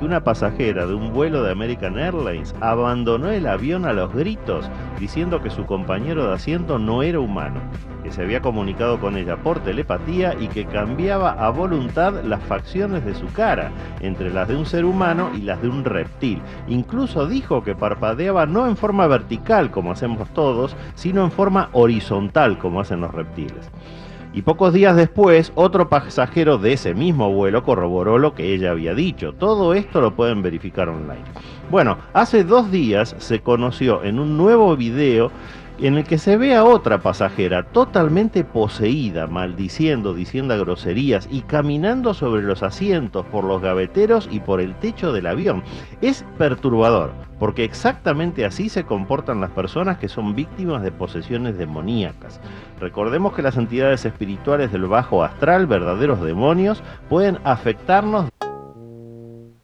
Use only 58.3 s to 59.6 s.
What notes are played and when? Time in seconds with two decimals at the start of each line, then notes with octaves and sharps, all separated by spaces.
58.41 C#2 G#4
58.75 A#2